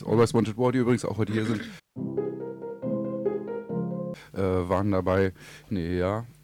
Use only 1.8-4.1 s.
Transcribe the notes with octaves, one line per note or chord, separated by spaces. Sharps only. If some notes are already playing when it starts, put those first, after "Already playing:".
C3 E3 G3
G#4
A#4
A#4
C3 E3 G#3 C5
C5
G#4
A#4
C#3 F3 G#3 A#4
C5